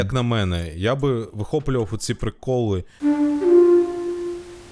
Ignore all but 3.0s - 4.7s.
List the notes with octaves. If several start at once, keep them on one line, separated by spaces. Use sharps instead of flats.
D4
G4
F4